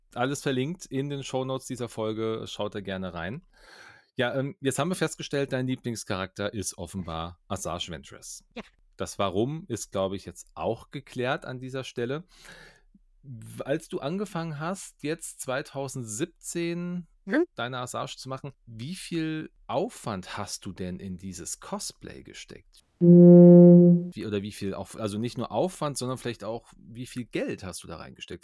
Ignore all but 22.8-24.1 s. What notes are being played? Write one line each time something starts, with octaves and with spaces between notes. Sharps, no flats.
F3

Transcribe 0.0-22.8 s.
Alles verlinkt in den Shownotes dieser Folge. Schaut da gerne rein. Ja, ähm, jetzt haben wir festgestellt, dein Lieblingscharakter ist offenbar Asajj Ventress. Ja. Das Warum ist, glaube ich, jetzt auch geklärt an dieser Stelle. Als du angefangen hast, jetzt 2017 Hm? deine Asajj zu machen, wie viel Aufwand hast du denn in dieses Cosplay gesteckt?